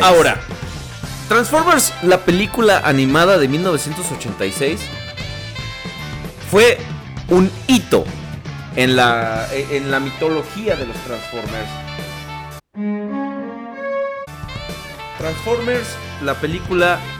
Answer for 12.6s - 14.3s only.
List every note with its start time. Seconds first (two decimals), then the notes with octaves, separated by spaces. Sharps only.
12.76 G#3
13.10 C#4
13.41 A#3
13.75 C#5